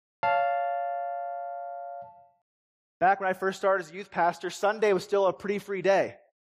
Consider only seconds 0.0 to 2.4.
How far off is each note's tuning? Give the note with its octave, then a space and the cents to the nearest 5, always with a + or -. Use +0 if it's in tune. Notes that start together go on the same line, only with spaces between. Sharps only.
C#5 +25 F5 +0 A5 +0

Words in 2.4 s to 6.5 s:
Back when I first started as a youth pastor, Sunday was still a pretty free day.